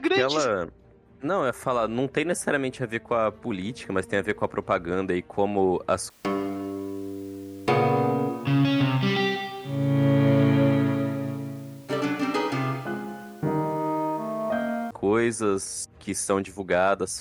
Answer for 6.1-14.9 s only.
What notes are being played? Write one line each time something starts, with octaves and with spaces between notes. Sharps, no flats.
G2
A#2 C#3 B3
C#3
C#4
C3
G3
G4
A2 C#3
C3 G3 F4 A4 D5
F#3 D4
G3 C4 D4
D#4 G#4 B4 C#5
C3 F4
G#3 F4 F#6
D#3 G3 D#4 D#5
A3
A#3 D#5 G6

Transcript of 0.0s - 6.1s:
grande aquela, Não, é falar, não tem necessariamente a ver com a política, mas tem a ver com a propaganda e como as